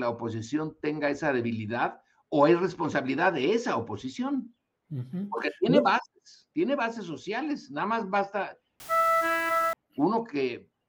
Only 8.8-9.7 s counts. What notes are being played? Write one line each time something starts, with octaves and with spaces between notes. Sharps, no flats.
E5
E4
E5